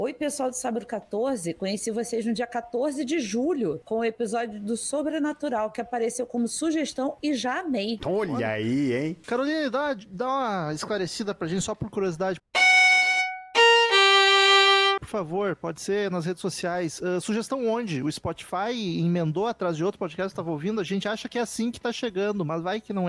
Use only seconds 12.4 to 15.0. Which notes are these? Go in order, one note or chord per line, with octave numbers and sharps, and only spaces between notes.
F#5
A#4
G4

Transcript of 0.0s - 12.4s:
Oi, pessoal do Sábado 14. Conheci vocês no dia 14 de julho, com o episódio do Sobrenatural, que apareceu como sugestão e já amei. Olha aí, hein? Carolina, dá, dá uma esclarecida pra gente, só por curiosidade,